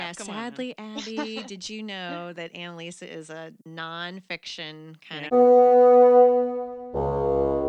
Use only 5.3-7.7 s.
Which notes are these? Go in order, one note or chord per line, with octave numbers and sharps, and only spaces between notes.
B3
C#2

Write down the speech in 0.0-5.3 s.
Yeah, Come sadly, Abby, did you know that Annalisa is a nonfiction kind yeah.